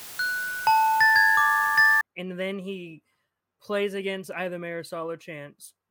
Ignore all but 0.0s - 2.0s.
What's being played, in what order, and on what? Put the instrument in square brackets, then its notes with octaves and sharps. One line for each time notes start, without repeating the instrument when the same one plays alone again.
[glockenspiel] F#6
A5
A6
G#6
D6
A6